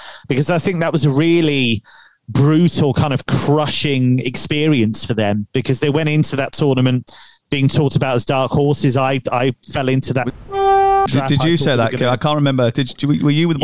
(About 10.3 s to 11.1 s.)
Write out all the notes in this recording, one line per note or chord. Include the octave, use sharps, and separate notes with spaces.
G4